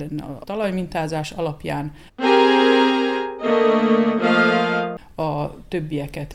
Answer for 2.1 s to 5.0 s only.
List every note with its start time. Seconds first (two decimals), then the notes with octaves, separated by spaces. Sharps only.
2.22 C4 G4 G#4 A#4 G#5 A#5
3.42 D3 A3 A#3 D#5
4.19 F3 A3 A#3 D#5 F5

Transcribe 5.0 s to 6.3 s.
a többieket